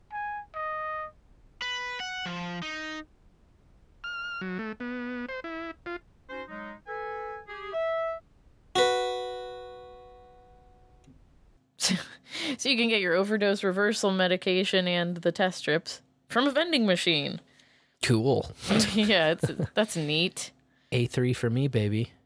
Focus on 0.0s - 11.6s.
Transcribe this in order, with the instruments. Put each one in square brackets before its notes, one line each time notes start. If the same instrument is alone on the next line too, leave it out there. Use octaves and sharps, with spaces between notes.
[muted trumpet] G#5
D#5
[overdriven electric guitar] B4
F#5
F3
D#4
[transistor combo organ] F6
F#3
A3
B3
C5
E4
F4
[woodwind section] C#4 D#4 F#4 C5
F#3 G#3 D#4
A4 B4 G#5
G4 G#4
E5
[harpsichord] F#4 B4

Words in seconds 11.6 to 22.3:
so you can get your overdose reversal medication and the test strips from a vending machine. Cool. yeah, it's, that's neat. A3 for me, baby.